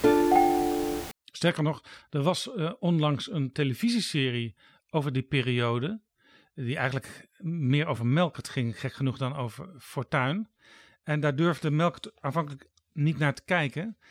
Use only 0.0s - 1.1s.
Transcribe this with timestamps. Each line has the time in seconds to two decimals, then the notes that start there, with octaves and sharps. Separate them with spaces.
0.04 D4 F4 A4
0.31 F#5 G5